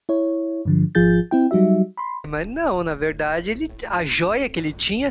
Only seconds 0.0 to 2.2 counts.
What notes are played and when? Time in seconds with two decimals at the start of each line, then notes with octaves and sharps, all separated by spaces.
0.09 E4 C#5
0.65 G2 D3 F3
0.95 G#1 F3 F4 G#4 G6 A6
1.31 C4 E4 G5
1.51 F#3 G3 D#4 F#4 E5
1.97 B5 C6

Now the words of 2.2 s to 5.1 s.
mas não, na verdade, ele a joia que ele tinha